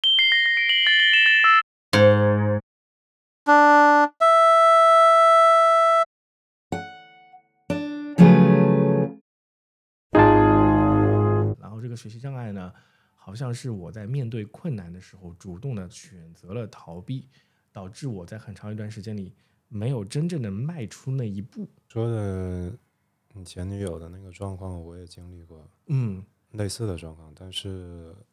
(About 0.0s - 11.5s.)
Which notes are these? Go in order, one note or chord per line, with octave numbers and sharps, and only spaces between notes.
G7
C7
A#6
A#6
D7
F#7
A6
G7
E7
A6
E6
G#2
D4
E5
F#5
D4
C#3 F3 F#3 A3 G#4 B4
G#1 D#4 F4 G#4 A5